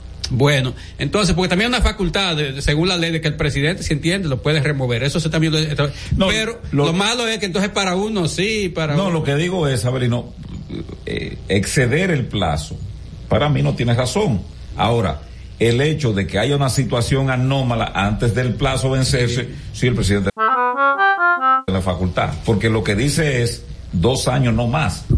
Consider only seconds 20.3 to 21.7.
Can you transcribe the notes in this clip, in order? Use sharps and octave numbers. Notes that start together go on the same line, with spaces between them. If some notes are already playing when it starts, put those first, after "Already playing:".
A3
C4
B3
C#4
G4
F4
C4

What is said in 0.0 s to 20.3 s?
Bueno, entonces, porque también hay una facultad, según la ley, de que el presidente, si entiende, lo puede remover. Eso se también lo, Pero lo, malo es que entonces para uno sí, para No, lo que digo es, Sabrino, eh, exceder el plazo, para mí no tiene razón. Ahora, el hecho de que haya una situación anómala antes del plazo vencerse, sí, el presidente